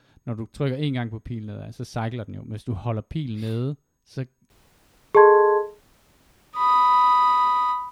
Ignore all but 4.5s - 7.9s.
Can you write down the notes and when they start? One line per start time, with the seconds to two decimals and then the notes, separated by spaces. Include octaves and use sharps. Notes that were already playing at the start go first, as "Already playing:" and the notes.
5.15 G#4 A4 D#5 A5 C6 G#6
6.57 B5 D#6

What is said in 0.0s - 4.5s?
når du trykker en gang på pilen ned, så cykler den jo. Men hvis du holder pilen nede, så